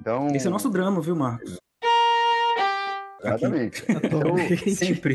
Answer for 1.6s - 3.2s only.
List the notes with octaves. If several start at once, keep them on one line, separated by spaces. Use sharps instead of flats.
A#4
G4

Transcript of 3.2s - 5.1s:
Exatamente. Então, sempre.